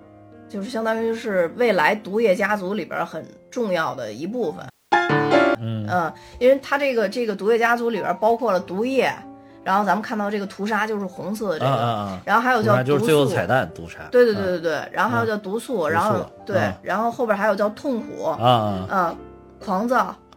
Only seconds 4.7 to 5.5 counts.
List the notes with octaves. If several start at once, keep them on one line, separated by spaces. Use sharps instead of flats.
F4 G#5 A6
A2 D3
C#4 D4 E4 F4 G4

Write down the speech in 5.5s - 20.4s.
嗯。因为它这个这个毒液家族里边儿包括了毒液，然后咱们看到这个屠杀就是红色的这个，啊啊啊！然后还有叫毒就是最后素，彩蛋毒杀。对对对啊对对，然后还有叫毒素，然后对，嗯。然后后边还有叫痛苦，啊啊。呃，狂躁。